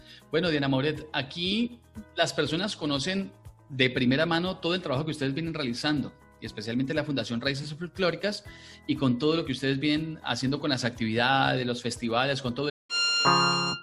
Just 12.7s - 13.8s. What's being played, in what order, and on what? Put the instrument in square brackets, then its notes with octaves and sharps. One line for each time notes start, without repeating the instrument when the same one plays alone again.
[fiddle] F6
[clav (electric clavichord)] C#3 F3